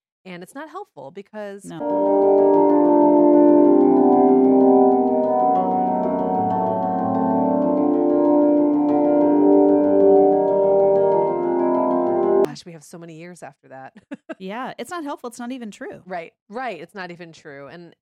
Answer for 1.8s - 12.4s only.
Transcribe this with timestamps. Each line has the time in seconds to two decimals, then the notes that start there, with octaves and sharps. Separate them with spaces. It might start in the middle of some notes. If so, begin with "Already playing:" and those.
Already playing: D3 A#3
1.90 G3
2.06 D#4
2.22 D3
2.38 A#3
2.54 F3
2.69 D4
2.85 A3
3.01 F3
3.17 F3
3.33 D4
3.49 C3
3.65 G3
3.81 E3
3.96 B3
4.12 C3
4.28 G3
4.44 D#3
4.60 B3
4.76 G#3
4.92 D#3
5.07 D#3
5.23 B3
5.40 F#2
5.55 F#3
5.71 D#3
5.87 A3
6.03 F#2
6.19 F#3
6.35 A2
6.50 A3
6.66 F#3
6.83 C4
6.98 A2
7.15 A3
7.30 D3
7.46 A#3
7.62 F3
7.77 D3
7.94 D3
8.10 A#3
8.25 D3
8.41 A#3
8.57 F3
8.73 D3
8.89 D3
9.04 A#3
9.21 G2
9.37 F#3
9.52 D3
9.69 G2
9.84 G2
10.00 F#3
10.16 D#3
10.32 A#3
10.48 G3
10.63 D#3
10.80 D#3
10.95 A#3
11.12 F3
11.27 C4
11.43 G#3
11.59 E4
11.74 F3
11.91 C4
12.07 C3
12.23 G#3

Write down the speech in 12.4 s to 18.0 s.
gosh we have so many years after that yeah it's not helpful it's not even true right right it's not even true and